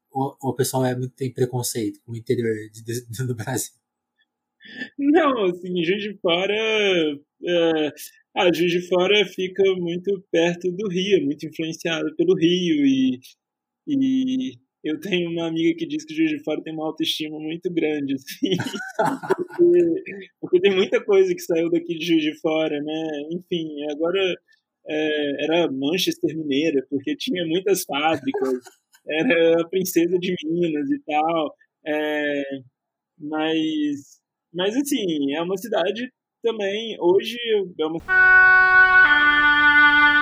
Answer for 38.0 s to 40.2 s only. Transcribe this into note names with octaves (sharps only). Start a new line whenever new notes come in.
F#4
D4